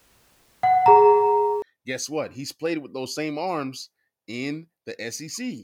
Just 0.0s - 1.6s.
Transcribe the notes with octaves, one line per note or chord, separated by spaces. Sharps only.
F#5
G#4 A#5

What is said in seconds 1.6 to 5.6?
guess what? He's played with those same arms in the SEC,